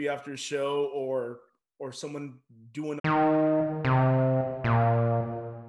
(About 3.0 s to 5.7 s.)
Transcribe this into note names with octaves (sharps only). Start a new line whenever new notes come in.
D#3
C3
A#2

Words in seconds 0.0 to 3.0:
you after a show, or or someone doing